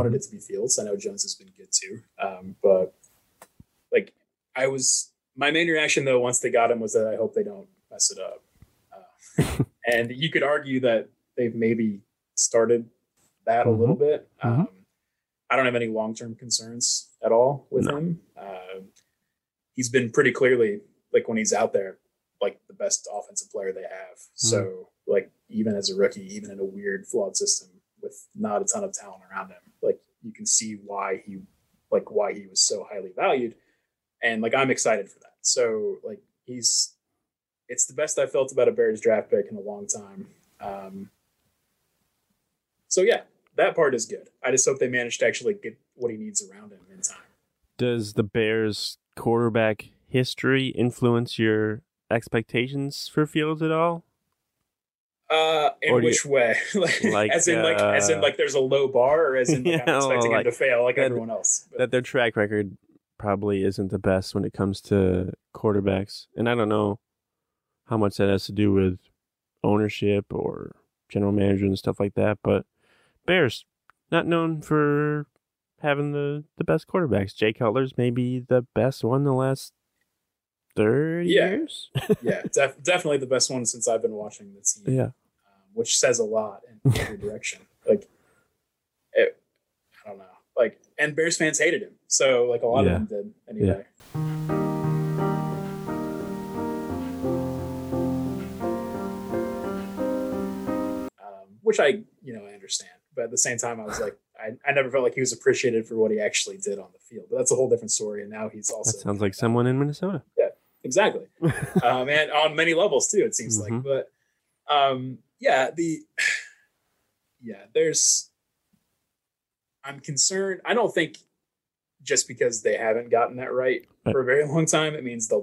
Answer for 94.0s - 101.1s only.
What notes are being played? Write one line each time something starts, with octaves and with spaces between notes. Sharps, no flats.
D#3
G3 A#3 D#4 G4
D#3
G3 A#3 D#4 G4
G3
A#3 D#4 A#4
G3
A#3 D#4 A#4
F2
C3 F3 C4 G4
F2
C3 F3 C4 G4
G3
A#3 F4 C5
G3
A#3 F4 C5
G3
C4 D#4
G3
C4 D#4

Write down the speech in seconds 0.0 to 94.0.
wanted it to be Fields. I know Jones has been good too, um, but like I was, my main reaction though once they got him was that I hope they don't mess it up. And you could argue that they've maybe started that Mhm. a little bit. Mhm. Um, I don't have any long term concerns at all with No. him. Uh, he's been pretty clearly like when he's out there, like the best offensive player they have. So like even as a rookie, even in a weird flawed system with not a ton of talent around him, like you can see why he like why he was so highly valued. And like I'm excited for that. So like he's it's the best I felt about a Bears draft pick in a long time. Um, so yeah, that part is good. I just hope they manage to actually get what he needs around him in time. Does the Bears quarterback history influence your expectations for Fields at all? Uh, in do you- which way? like, Like, as in like as in uh, like there's a low bar, or as in like, I'm expecting like him to fail like that- everyone else. But, That their track record probably isn't the best when it comes to quarterbacks. And I don't know how much that has to do with ownership or general manager and stuff like that, but Bears not known for having the, the best quarterbacks. Jay Cutler's maybe the best one the last 30 Yeah. years. yeah, def- definitely the best one since I've been watching the team. yeah. um, which says a lot in every direction. Like, it, I don't know. Like, and Bears fans hated him, so like a lot Yeah. of them did anyway.